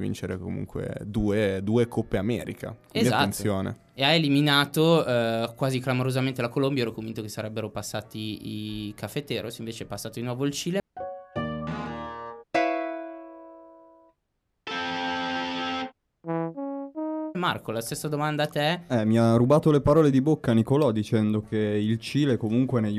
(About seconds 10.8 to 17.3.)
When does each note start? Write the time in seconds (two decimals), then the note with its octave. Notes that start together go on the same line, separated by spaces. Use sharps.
10.97 C#5 F#5
11.36 D#2 A#3 D5
11.67 E2 G#3
11.86 A#2
12.54 E4 B4 C#5 E5 F5
14.68 C4 A4
16.26 E3
16.56 C#4
16.96 D#4